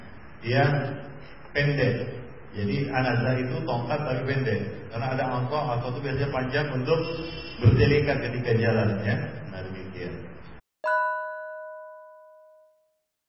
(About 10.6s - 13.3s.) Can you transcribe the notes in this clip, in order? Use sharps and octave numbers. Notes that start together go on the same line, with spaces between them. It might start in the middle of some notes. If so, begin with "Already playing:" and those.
D#5 B5 F#6